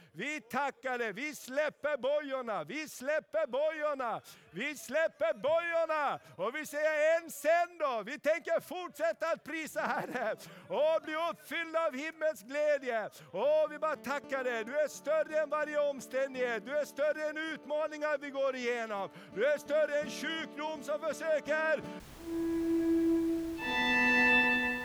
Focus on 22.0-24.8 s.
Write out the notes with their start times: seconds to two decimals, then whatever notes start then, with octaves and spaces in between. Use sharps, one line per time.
22.19 E4
23.61 B3 A5 B5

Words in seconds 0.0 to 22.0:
Vi tackar dig, vi släpper bojorna, vi släpper bojorna, vi släpper bojorna. Och vi säger en sen då, vi tänker fortsätta att prisa Herre och bli uppfyllda av himmels glädje. Och vi bara tackar dig, du är större än varje omständighet, du är större än utmaningar vi går igenom. Du är större än sjukdom som försöker